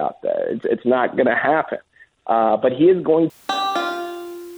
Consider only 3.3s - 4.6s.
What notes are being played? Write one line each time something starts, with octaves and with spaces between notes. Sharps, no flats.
G4
F4